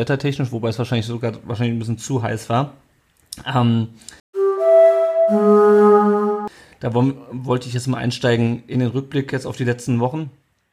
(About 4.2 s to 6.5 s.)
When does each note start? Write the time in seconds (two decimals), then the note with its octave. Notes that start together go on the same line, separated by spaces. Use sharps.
4.35 G4
4.59 E5
5.29 G#3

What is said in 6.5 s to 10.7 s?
da wollte ich jetzt mal einsteigen in den Rückblick jetzt auf die letzten Wochen.